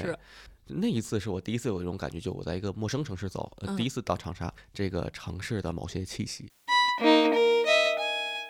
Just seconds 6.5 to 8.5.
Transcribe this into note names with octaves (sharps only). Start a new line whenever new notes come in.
B5
A#3 D#4
A#4
D#5 E5
G#5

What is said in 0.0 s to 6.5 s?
是那一次是我第一次有这种感觉，就我在一个陌生城市走，第一次到长沙这个城市的某些气息。